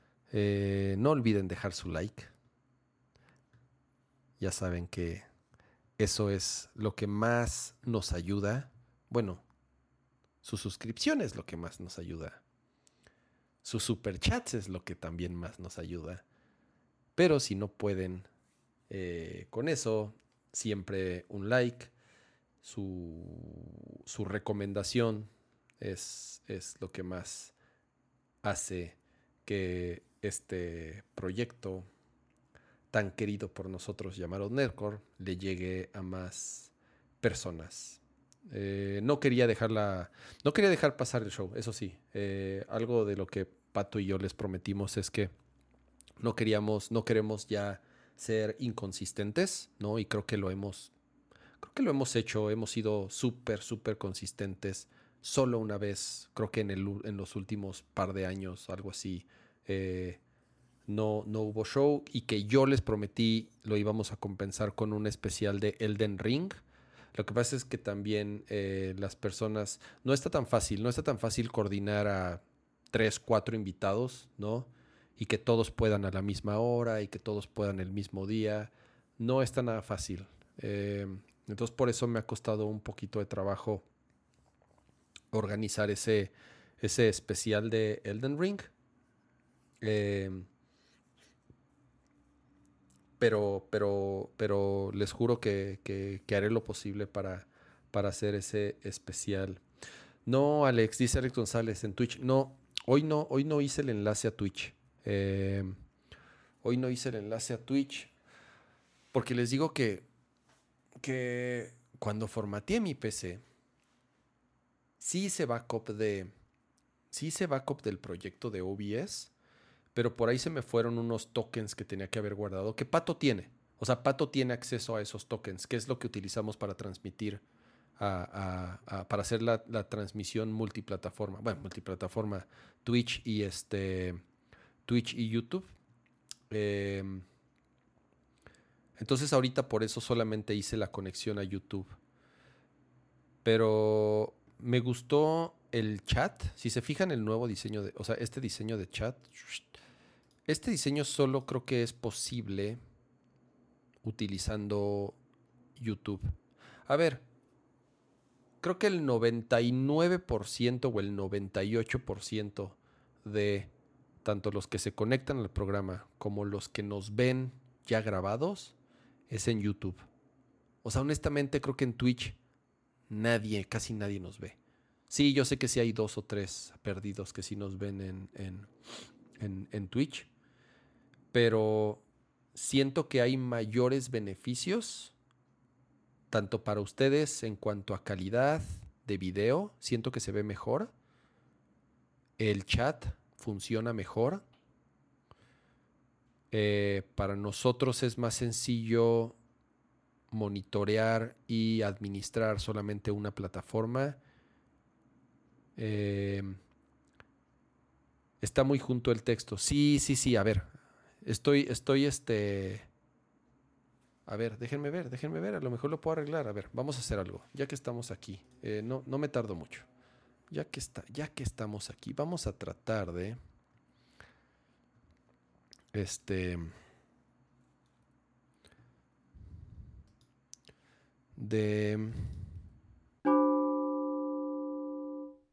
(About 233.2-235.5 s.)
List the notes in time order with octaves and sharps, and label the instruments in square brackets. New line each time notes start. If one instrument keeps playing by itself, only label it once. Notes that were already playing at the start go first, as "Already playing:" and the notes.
[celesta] D4 F#4 C5 G#5 B5 D6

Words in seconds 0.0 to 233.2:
Eh, no olviden dejar su like. Ya saben que eso es lo que más nos ayuda. Bueno, su suscripción es lo que más nos ayuda. Sus superchats es lo que también más nos ayuda. Pero si no pueden eh, con eso, siempre un like. Su, su recomendación es, es lo que más hace que este proyecto tan querido por nosotros llamado Nerdcore le llegue a más personas. Eh, no quería dejarla, no quería dejar pasar el show, eso sí. Eh, algo de lo que Pato y yo les prometimos es que no queríamos, no queremos ya ser inconsistentes, ¿no? Y creo que lo hemos, creo que lo hemos hecho, hemos sido súper, súper consistentes. Solo una vez, creo que en, el, en los últimos par de años, algo así. Eh, no, no hubo show y que yo les prometí lo íbamos a compensar con un especial de Elden Ring. Lo que pasa es que también eh, las personas, no está tan fácil, no está tan fácil coordinar a tres, cuatro invitados, ¿no? Y que todos puedan a la misma hora y que todos puedan el mismo día. No está nada fácil. Eh, entonces por eso me ha costado un poquito de trabajo organizar ese, ese especial de Elden Ring. Eh, pero, pero, pero les juro que, haré lo posible para, para hacer ese especial. No, Alex, dice Alex González en Twitch. No, hoy no, hoy no hice el enlace a Twitch. Eh, hoy no hice el enlace a Twitch. Porque les digo que, que cuando formateé mi PC, sí hice backup de. Sí hice backup del proyecto de OBS pero por ahí se me fueron unos tokens que tenía que haber guardado, que Pato tiene. O sea, Pato tiene acceso a esos tokens, que es lo que utilizamos para transmitir, para hacer la, transmisión multiplataforma. Bueno, multiplataforma Twitch y este Twitch y YouTube. Em, entonces ahorita por eso solamente hice la conexión a YouTube. Pero me gustó el chat. Si se fijan el nuevo diseño de, o sea, este diseño de chat este diseño solo creo que es posible utilizando YouTube. A ver, creo que el 99% o el 98% de tanto los que se conectan al programa como los que nos ven ya grabados es en YouTube. O sea, honestamente creo que en Twitch nadie, casi nadie nos ve. Sí, yo sé que sí hay dos o tres perdidos que sí nos ven en, en, en Twitch pero siento que hay mayores beneficios, tanto para ustedes en cuanto a calidad de video, siento que se ve mejor, el chat funciona mejor, eh, para nosotros es más sencillo monitorear y administrar solamente una plataforma. Eh, está muy junto el texto. Sí, sí, sí. A ver, Estoy, estoy, este... A ver, déjenme ver, déjenme ver, a lo mejor lo puedo arreglar. A ver, vamos a hacer algo, ya que estamos aquí. Eh, no, no me tardo mucho. Ya que, está, ya que estamos aquí, vamos a tratar de... Este... De